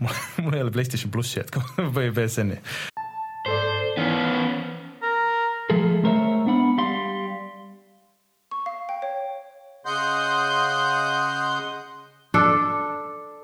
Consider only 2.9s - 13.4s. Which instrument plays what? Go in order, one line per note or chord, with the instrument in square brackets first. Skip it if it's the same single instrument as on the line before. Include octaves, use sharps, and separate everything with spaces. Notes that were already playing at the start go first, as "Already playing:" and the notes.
[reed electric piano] A5
[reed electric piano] G#2 A4 D5 [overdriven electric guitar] C5
[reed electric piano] E3 [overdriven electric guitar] B3 C#4
[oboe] A#4
[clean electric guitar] F3 G#3 A3 G#4 A4
G#3 A3 A#4 C5 C#5 E5
B3 D4 F#5 B5
G3 F5 C6
[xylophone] C#6
F5
G5
C#5
[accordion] C#3 D#5 F#5 C6 G6
[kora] D4 A4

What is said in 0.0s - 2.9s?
mul, ei ole PlayStation plussi hetkel või BSN-i.